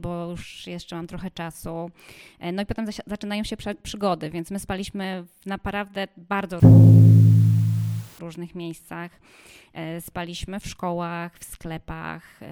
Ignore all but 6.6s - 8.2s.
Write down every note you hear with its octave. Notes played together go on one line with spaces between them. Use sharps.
A2 E3 F3 C4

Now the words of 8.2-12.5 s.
różnych miejscach. Spaliśmy w szkołach, w sklepach,